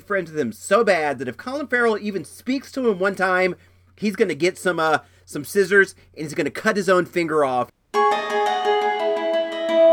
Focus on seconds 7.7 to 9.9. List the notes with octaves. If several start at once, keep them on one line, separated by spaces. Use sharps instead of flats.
G#4 C#6
D#5 A5
G#4 G#5
D#5 F#5
G#4
G#4
E4
E4
E4
D#5 E5
E4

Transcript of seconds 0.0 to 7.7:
friends with him so bad that if Colin Farrell even speaks to him one time, he's gonna get some uh some scissors and he's gonna cut his own finger off,